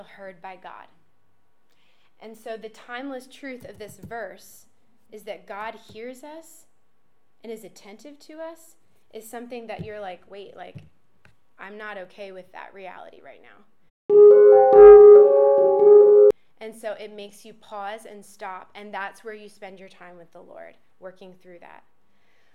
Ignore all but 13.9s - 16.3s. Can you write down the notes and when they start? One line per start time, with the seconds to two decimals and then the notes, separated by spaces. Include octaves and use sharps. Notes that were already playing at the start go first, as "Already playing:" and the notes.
14.10 G#4
14.31 C5
14.52 G5
14.73 G#4
14.94 G4
15.15 C#5
15.36 G#5
15.58 G4
15.79 G#4
16.00 C5